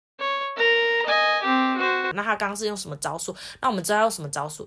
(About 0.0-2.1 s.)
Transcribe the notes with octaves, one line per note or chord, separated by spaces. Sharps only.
C#5
A#4 A#5
D#5 G#5
C4 G4
F#4 C5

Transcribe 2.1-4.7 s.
那它刚刚是用什么招数？那我们知道用什么招数？